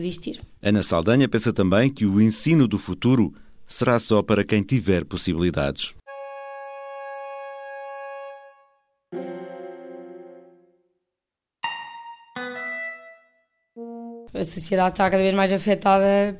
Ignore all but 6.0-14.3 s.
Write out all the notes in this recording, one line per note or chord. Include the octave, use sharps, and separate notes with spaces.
C#5 G#5
F3 F#3 C4
A#5
B3
E5
A#3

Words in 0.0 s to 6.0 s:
desistir. Ana Saldanha pensa também que o ensino do futuro será só para quem tiver possibilidades.